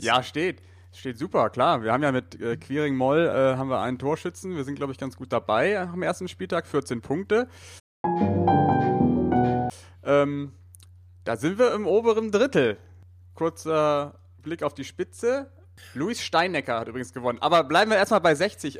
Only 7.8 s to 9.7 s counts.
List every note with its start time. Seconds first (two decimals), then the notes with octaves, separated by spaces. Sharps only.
8.04 F3 G#5
8.21 G2
8.36 F3
8.47 G5
8.53 D3
8.69 B2 G5
8.84 F#3
9.00 E2
9.15 F#3
9.32 B2 F#5